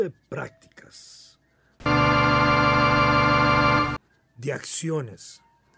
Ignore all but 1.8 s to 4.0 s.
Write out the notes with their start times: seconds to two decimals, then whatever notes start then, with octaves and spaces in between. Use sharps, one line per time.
1.86 D2 B2 D4 C6 D6 F6